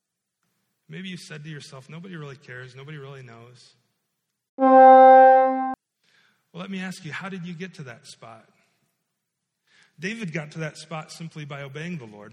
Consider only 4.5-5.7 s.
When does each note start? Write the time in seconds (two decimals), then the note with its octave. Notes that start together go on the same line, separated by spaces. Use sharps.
4.61 C4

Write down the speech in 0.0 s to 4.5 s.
Maybe you said to yourself, nobody really cares, nobody really knows.